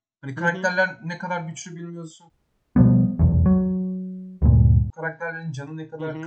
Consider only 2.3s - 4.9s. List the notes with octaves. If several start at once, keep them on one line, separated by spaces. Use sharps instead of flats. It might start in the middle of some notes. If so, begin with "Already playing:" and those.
B2 F3 G3 B3
F1 B1 E2
F#3
D2 G2 A#2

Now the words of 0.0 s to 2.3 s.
Hani karakterler ne kadar güçlü bilmiyorsun.